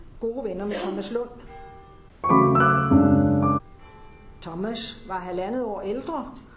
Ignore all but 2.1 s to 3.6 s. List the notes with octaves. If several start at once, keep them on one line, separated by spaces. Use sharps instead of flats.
C#6
C#3 F#3 A3 B5 D6
E6
D6 F#6
F#2 C#3 G#3 D4
D6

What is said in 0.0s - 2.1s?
gode venner med Thomas Lund.